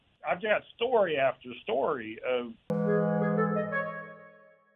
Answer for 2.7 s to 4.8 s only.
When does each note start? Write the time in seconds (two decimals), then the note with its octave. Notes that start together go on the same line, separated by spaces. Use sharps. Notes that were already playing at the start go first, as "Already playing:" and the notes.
Already playing: G#2 E3 G#3
2.87 G#4
3.21 G#4
3.37 A4
3.55 D#5
3.72 C#5